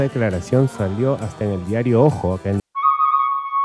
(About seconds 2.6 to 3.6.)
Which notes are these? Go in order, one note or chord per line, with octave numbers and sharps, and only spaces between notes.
C#6
D#6
C#6
D#6
C#6
D#6
C#6
C#6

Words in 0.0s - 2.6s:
declaración salió hasta en el diario Ojo acá en